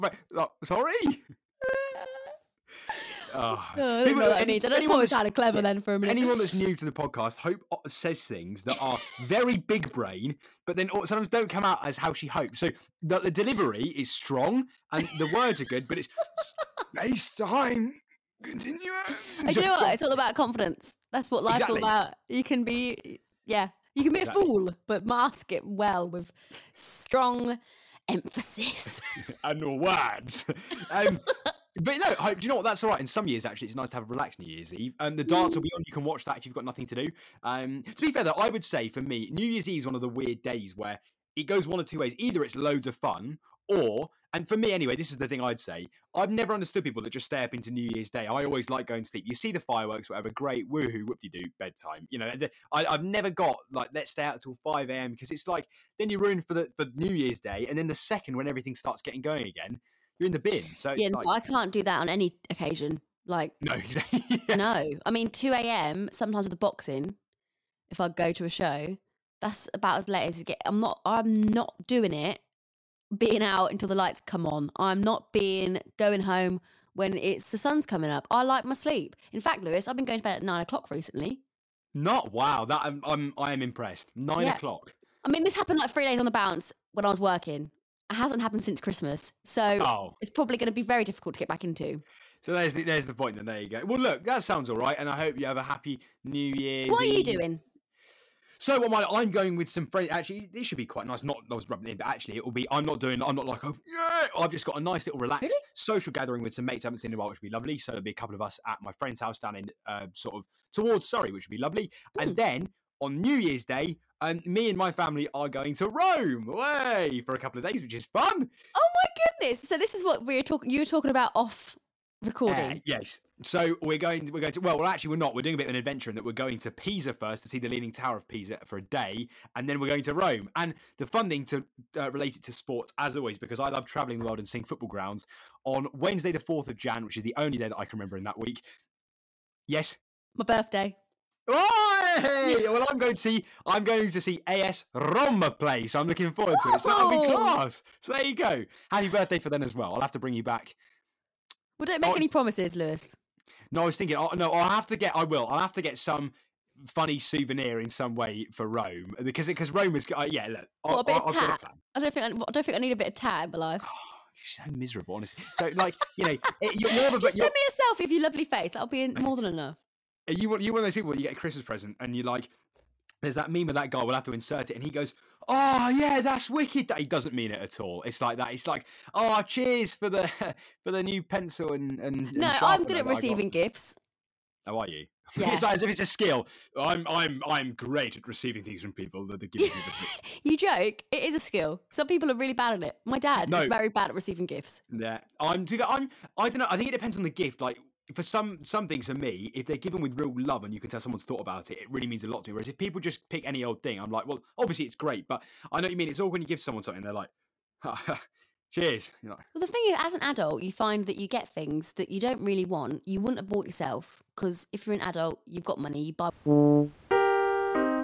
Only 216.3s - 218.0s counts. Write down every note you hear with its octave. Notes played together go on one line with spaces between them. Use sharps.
D3
G4 A#4
C4 D#4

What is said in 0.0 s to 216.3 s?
me- Oh, sorry. Oh, I don't people- know what that any- means. I just anyone thought it that's- clever yeah, then for a minute. Anyone that's new to the podcast, Hope says things that are very big brain, but then sometimes don't come out as how she hopes. So the, the delivery is strong and the words are good, but it's space time continue. And you know what? It's all about confidence. That's what life's Exactly. all about. You can be, yeah, you can be Exactly. a fool, but mask it well with strong emphasis. and words. Um, But no. Do you know what? That's all right. In some years, actually, it's nice to have a relaxed New Year's Eve. Um, the darts will be on. You can watch that if you've got nothing to do. Um, to be fair, though, I would say for me, New Year's Eve is one of the weird days where it goes one or two ways. Either it's loads of fun, or and for me anyway, this is the thing I'd say. I've never understood people that just stay up into New Year's Day. I always like going to sleep. You see the fireworks, whatever, great, woohoo, whoop de doo, bedtime. You know, I, have never got like let's stay out until five a.m. because it's like then you're ruined for the for New Year's Day, and then the second when everything starts getting going again, you're in the bin. So yeah, like, no, I can't do that on any occasion. Like no, exactly. yeah. no. I mean, two a.m. sometimes with the boxing, if I go to a show, that's about as late as it get. I'm not. I'm not doing it. Being out until the lights come on. I'm not being going home when it's the sun's coming up. I like my sleep. In fact, Lewis, I've been going to bed at nine o'clock recently. Not wow. That I'm. I'm I am impressed. Nine yeah. o'clock. I mean, this happened like three days on the bounce when I was working. It hasn't happened since Christmas, so oh. it's probably going to be very difficult to get back into. So there's the, there's the point. Then there you go. Well, look, that sounds all right, and I hope you have a happy New Year. What are you doing? So what am I'm going with some friends. Actually, this should be quite nice. Not I was rubbing in, but actually it will be. I'm not doing. I'm not like oh yeah. I've just got a nice little relaxed really? social gathering with some mates I haven't seen in a while, which would be lovely. So there'll be a couple of us at my friend's house down in uh, sort of towards Surrey, which would be lovely. Mm. And hmm. then on New Year's Day, um, me and my family are going to Rome away for a couple of days, which is fun. Oh my goodness! So this is what we were talking. You were talking about off recording. Uh, yes. So we're going. We're going to. Well, well, actually, we're not. We're doing a bit of an adventure in that we're going to Pisa first to see the Leaning Tower of Pisa for a day, and then we're going to Rome. And the fun thing to uh, relate it to sports, as always, because I love traveling the world and seeing football grounds. On Wednesday, the fourth of Jan, which is the only day that I can remember in that week. Yes. My birthday. Oh, hey! well, I'm going to see. I'm going to see AS Roma play, so I'm looking forward to it. So that'll be oh! class. So there you go. Happy birthday for them as well. I'll have to bring you back well, don't make oh, any promises, Lewis. No, I was thinking. Oh, no, I'll have to get. I will. I'll have to get some funny souvenir in some way for Rome because because Rome is. Uh, yeah, look. What, a bit I'll, of tat. I don't think. I, I don't think I need a bit of tat in my life. so miserable, honestly. So, like, you know, it, you're more of a. Just send me a selfie of your lovely face. That'll be more than enough. Are you you one of those people you get a Christmas present and you're like there's that meme of that guy. We'll have to insert it, and he goes, "Oh yeah, that's wicked." That he doesn't mean it at all. It's like that. It's like, "Oh, cheers for the for the new pencil and and." No, and I'm good at receiving gifts. How are you? Yeah. it's like as if it's a skill. I'm I'm I'm great at receiving things from people that are giving me the. you joke. It is a skill. Some people are really bad at it. My dad no. is very bad at receiving gifts. Yeah, I'm. I'm. I don't know. I think it depends on the gift. Like for some some things for me, if they're given with real love and you can tell someone's thought about it, it really means a lot to me. Whereas if people just pick any old thing, I'm like, well, obviously it's great, but I know what you mean. It's all when you give someone something, they're like, cheers. Well, the thing is, as an adult, you find that you get things that you don't really want. You wouldn't have bought yourself because if you're an adult, you've got money, you buy